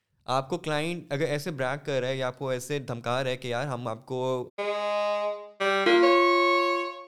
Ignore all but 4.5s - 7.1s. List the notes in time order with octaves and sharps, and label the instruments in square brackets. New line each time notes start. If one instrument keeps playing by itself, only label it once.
[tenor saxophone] G#3
G3
[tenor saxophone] A#3 [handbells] F4
[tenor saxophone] C#5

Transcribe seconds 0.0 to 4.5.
آپ کو کلائنٹ اگر ایسے بریک کر رہا ہے یا آپ کو ایسے دھمکا رہا ہے کہ یار ہم آپ کو